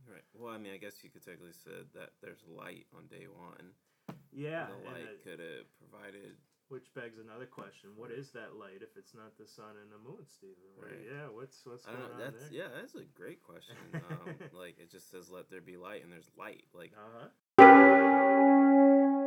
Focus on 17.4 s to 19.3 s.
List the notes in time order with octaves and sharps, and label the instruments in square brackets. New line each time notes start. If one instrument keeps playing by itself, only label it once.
[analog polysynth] C#4 [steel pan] G4 A#4 B4 [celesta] G5 B6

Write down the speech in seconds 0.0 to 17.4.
right well i mean i guess you could technically said that there's light on day one Yeah, the light could have provided which begs another question: What is that light if it's not the sun and the moon, Stephen? Right? Right. Yeah, what's what's going know. on That's there? yeah, that's a great question. Um, like it just says, "Let there be light," and there's light, like Uh huh.